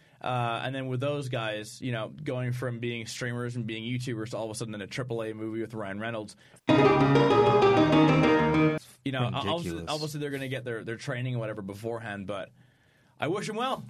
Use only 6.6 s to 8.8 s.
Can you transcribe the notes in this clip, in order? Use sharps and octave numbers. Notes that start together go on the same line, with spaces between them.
C#3 D#4
G#4
C#2 G4
C#3
C2 A#4
A#2 G#4
C2 G#4
A#2 G4
D#2 D#4
D#3 C#4
D#2 C4
D#3 A#3
D#2
D#3